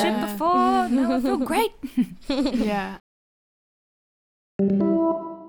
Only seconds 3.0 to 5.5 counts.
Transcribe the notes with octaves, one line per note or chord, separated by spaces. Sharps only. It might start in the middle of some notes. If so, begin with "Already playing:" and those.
G3
G3
E4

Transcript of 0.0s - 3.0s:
shit before. Now I feel great. yeah.